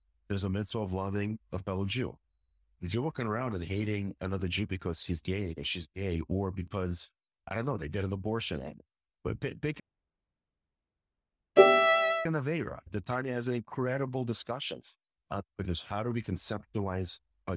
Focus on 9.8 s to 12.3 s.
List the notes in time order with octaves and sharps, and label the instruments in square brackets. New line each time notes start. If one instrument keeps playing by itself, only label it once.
[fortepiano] G4 D5 [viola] E5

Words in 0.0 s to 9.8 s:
there's a mitzvah of loving a fellow Jew. If you're walking around and hating another Jew because he's gay or she's gay, or because, I don't know, they did an abortion. But pick